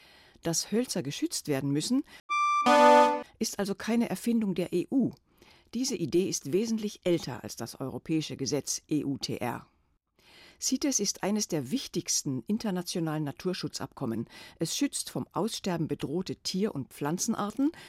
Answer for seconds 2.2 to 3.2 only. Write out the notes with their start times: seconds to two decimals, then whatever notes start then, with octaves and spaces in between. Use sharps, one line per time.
2.30 D6
2.66 B3 D4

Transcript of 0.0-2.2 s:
Dass Hölzer geschützt werden müssen,